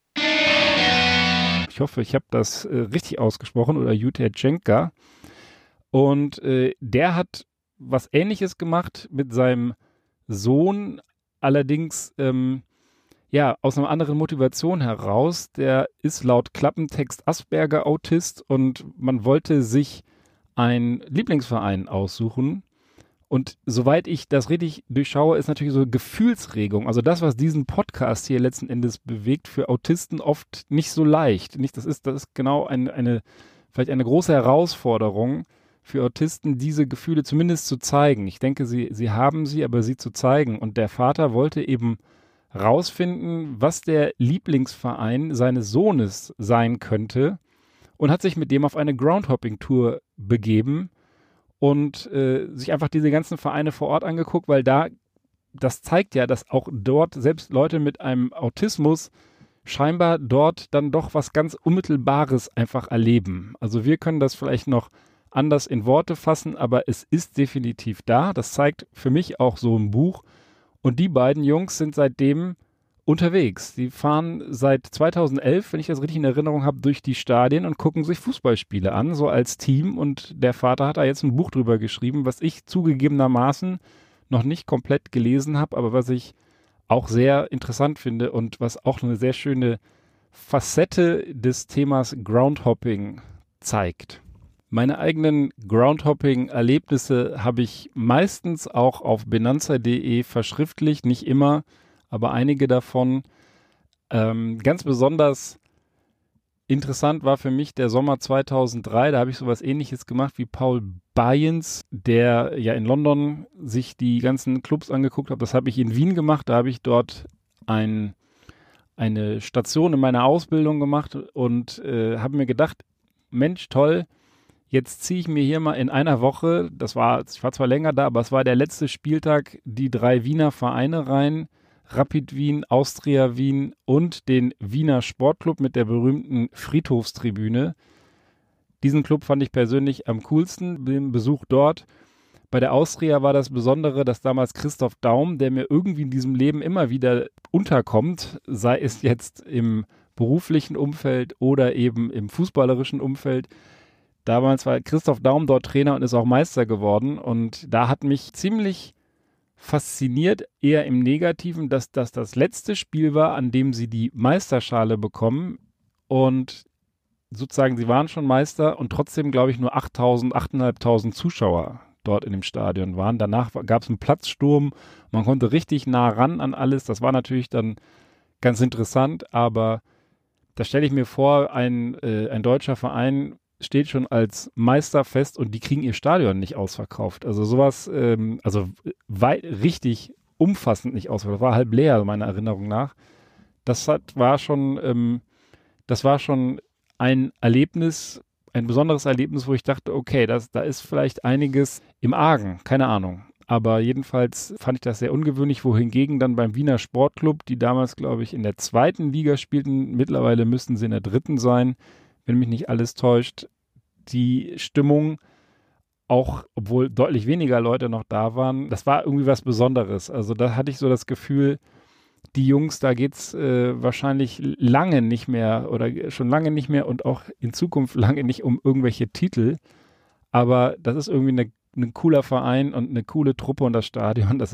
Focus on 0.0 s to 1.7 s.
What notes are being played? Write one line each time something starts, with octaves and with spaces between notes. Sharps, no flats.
D4 D#4
A2 F#3
F2 B3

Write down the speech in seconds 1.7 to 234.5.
Ich hoffe, ich habe das äh, richtig ausgesprochen oder Juterzenka. Und äh, der hat was ähnliches gemacht mit seinem Sohn, allerdings ähm, ja aus einer anderen Motivation heraus. Der ist laut Klappentext Asperger-Autist und man wollte sich einen Lieblingsverein aussuchen. Und soweit ich das richtig durchschaue, ist natürlich so Gefühlsregung. Also das, was diesen Podcast hier letzten Endes bewegt, für Autisten oft nicht so leicht. Nicht, das ist, das ist genau ein, eine, vielleicht eine große Herausforderung, für Autisten diese Gefühle zumindest zu zeigen. Ich denke, sie, sie haben sie, aber sie zu zeigen. Und der Vater wollte eben rausfinden, was der Lieblingsverein seines Sohnes sein könnte und hat sich mit dem auf eine Groundhopping-Tour begeben und äh, sich einfach diese ganzen Vereine vor Ort angeguckt, weil da, das zeigt ja, dass auch dort selbst Leute mit einem Autismus scheinbar dort dann doch was ganz Unmittelbares einfach erleben. Also wir können das vielleicht noch anders in Worte fassen, aber es ist definitiv da. Das zeigt für mich auch so ein Buch. Und die beiden Jungs sind seitdem unterwegs. Die fahren seit 2011, wenn ich das richtig in Erinnerung habe, durch die Stadien und gucken sich Fußballspiele an, so als Team. Und der Vater hat da jetzt ein Buch drüber geschrieben, was ich zugegebenermaßen noch nicht komplett gelesen habe, aber was ich auch sehr interessant finde und was auch eine sehr schöne Facette des Themas Groundhopping zeigt. Meine eigenen Groundhopping-Erlebnisse habe ich meistens auch auf benanza.de verschriftlicht, nicht immer, aber einige davon. Ähm, ganz besonders interessant war für mich der Sommer 2003. Da habe ich sowas ähnliches gemacht wie Paul Bayens, der ja in London sich die ganzen Clubs angeguckt hat. Das habe ich in Wien gemacht. Da habe ich dort ein, eine Station in meiner Ausbildung gemacht und äh, habe mir gedacht, Mensch, toll, Jetzt ziehe ich mir hier mal in einer Woche, das war, ich war zwar länger da, aber es war der letzte Spieltag, die drei Wiener Vereine rein. Rapid Wien, Austria Wien und den Wiener Sportclub mit der berühmten Friedhofstribüne. Diesen Club fand ich persönlich am coolsten, den Besuch dort. Bei der Austria war das Besondere, dass damals Christoph Daum, der mir irgendwie in diesem Leben immer wieder unterkommt, sei es jetzt im beruflichen Umfeld oder eben im fußballerischen Umfeld, Damals war Christoph Daum dort Trainer und ist auch Meister geworden. Und da hat mich ziemlich fasziniert, eher im Negativen, dass das das letzte Spiel war, an dem sie die Meisterschale bekommen. Und sozusagen, sie waren schon Meister und trotzdem, glaube ich, nur 8000, 8500 Zuschauer dort in dem Stadion waren. Danach gab es einen Platzsturm. Man konnte richtig nah ran an alles. Das war natürlich dann ganz interessant, aber da stelle ich mir vor, ein, äh, ein deutscher Verein steht schon als Meister fest und die kriegen ihr Stadion nicht ausverkauft. Also sowas, ähm, also weit, richtig umfassend nicht ausverkauft. War halb leer, meiner Erinnerung nach. Das hat, war schon, ähm, das war schon ein Erlebnis, ein besonderes Erlebnis, wo ich dachte, okay, das, da ist vielleicht einiges im Argen, keine Ahnung. Aber jedenfalls fand ich das sehr ungewöhnlich, wohingegen dann beim Wiener Sportclub, die damals, glaube ich, in der zweiten Liga spielten, mittlerweile müssten sie in der dritten sein, wenn mich nicht alles täuscht, die Stimmung auch, obwohl deutlich weniger Leute noch da waren, das war irgendwie was Besonderes. Also da hatte ich so das Gefühl, die Jungs, da geht's äh, wahrscheinlich lange nicht mehr oder schon lange nicht mehr und auch in Zukunft lange nicht um irgendwelche Titel. Aber das ist irgendwie ein cooler Verein und eine coole Truppe und das Stadion, das